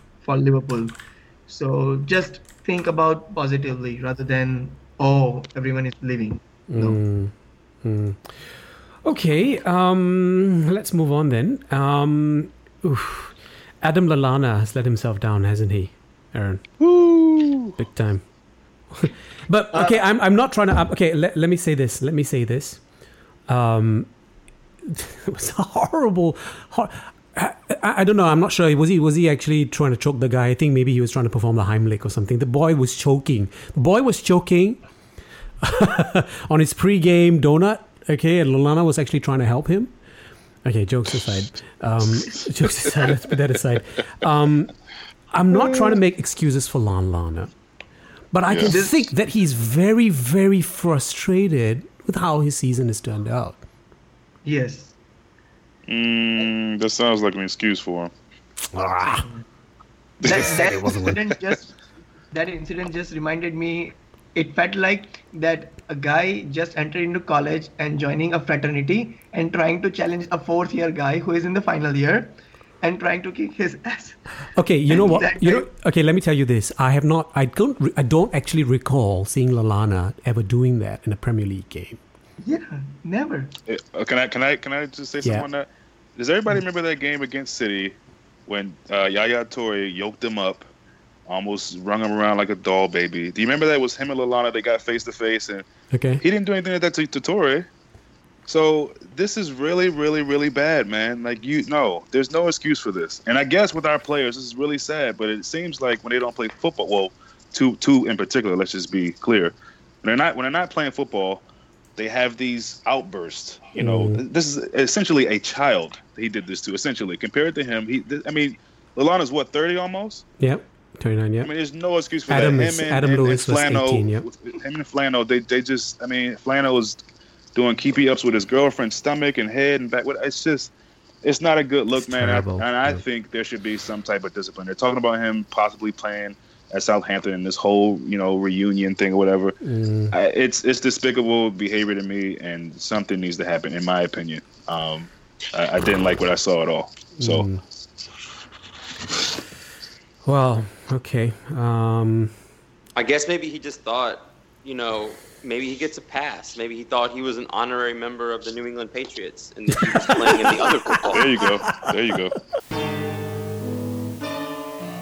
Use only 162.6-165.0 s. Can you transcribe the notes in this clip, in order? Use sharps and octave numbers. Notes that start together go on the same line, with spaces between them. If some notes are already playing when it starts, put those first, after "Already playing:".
G#2 D3 D#3 G4 A4
E2
D3 C#4 D5 D#5
F3 D4